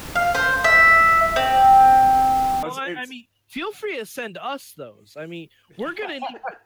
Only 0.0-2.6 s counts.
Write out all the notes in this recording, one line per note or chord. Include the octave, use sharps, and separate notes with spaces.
F5
C5
E5
C4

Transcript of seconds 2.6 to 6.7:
Well, it's, I, I mean, feel free to send us those. I mean, we're gonna need,